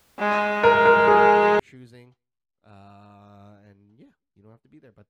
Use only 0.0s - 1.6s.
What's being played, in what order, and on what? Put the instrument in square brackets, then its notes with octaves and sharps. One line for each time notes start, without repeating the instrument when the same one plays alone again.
[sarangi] G#3
[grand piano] A#4
A#4
G#4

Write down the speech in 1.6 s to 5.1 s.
choosing. Uh, and yeah, you don't have to be there, but